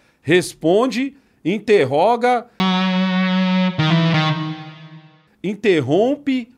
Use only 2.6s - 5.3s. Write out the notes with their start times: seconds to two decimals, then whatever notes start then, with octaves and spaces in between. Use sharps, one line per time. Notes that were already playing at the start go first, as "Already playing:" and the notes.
Already playing: F#3
3.79 D#3
3.90 E3
4.14 D#3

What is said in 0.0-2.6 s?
responde, interroga,